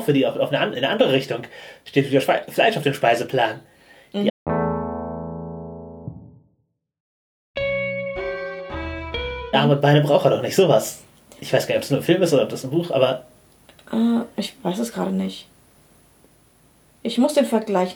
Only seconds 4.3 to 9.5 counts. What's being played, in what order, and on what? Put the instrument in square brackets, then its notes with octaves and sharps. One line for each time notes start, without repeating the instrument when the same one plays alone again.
[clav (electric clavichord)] E2 A3
[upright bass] B2 F#3 [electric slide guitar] C#5
[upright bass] F3 [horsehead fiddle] G4
[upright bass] E1 D#2 [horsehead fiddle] E4
[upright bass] C2 E3 [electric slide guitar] A#4 [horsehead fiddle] B4